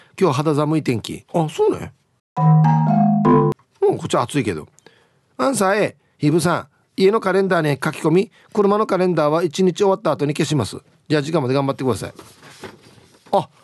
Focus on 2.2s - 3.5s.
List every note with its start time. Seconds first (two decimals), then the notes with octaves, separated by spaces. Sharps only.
2.37 D#3 F#5 B5
2.64 A#3 G#5 A#5
2.87 G#3 F5 F#5
3.25 D3 B3 F4 A4 B5 C6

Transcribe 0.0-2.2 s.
今日肌寒い天気。あそうね。